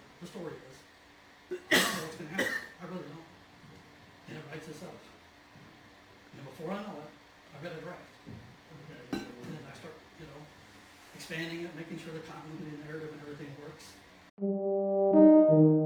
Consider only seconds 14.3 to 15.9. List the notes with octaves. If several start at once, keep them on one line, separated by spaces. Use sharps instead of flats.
G3
D#4
D#3